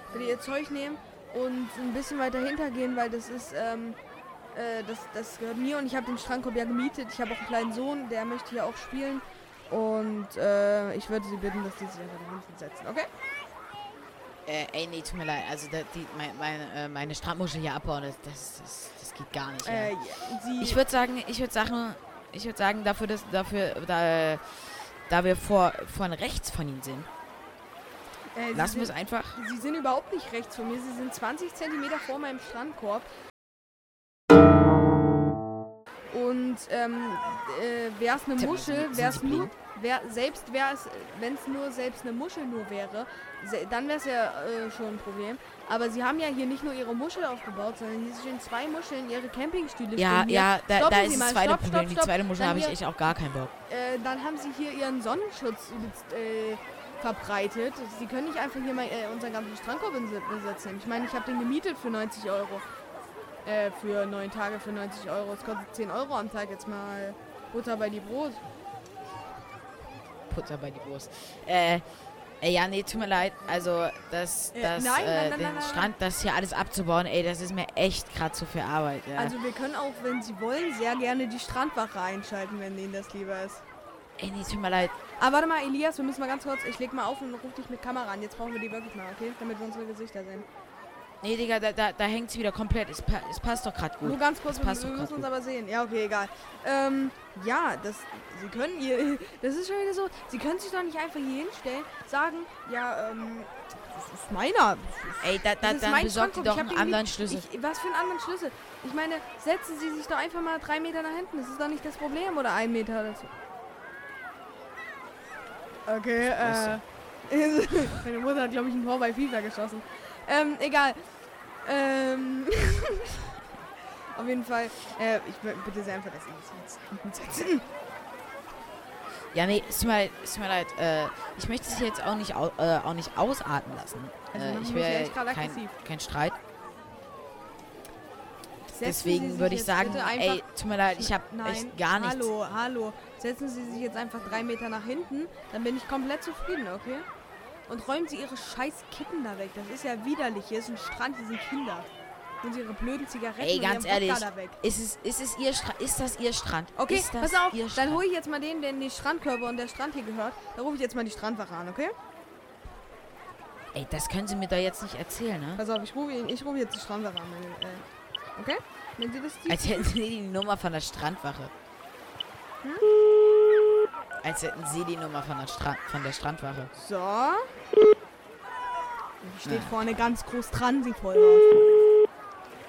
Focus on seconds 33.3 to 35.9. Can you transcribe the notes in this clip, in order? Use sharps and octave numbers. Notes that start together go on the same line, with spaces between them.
F2 A2 D3 D#3 G#3 D4 G#4 A#4